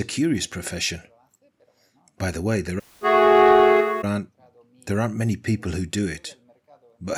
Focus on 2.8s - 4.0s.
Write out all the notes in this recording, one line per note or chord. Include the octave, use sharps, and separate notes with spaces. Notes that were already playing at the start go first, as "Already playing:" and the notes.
A3 F#4 G#4